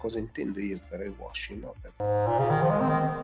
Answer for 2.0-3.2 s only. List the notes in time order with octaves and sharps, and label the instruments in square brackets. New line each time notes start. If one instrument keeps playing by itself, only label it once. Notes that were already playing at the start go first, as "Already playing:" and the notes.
Already playing: [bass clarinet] G#2
A#2
C#3
D#3
F3
G#3
C4
D#3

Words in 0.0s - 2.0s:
cosa intendo io per il washing no? perché